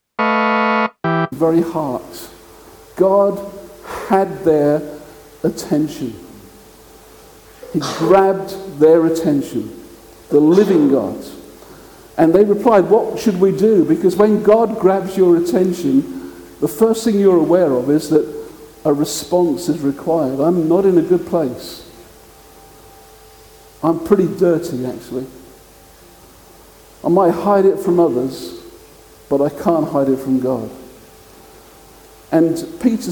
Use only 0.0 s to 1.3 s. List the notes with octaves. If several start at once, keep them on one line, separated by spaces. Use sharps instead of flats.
A3 B4 D#5 F5 C#6
E3 G4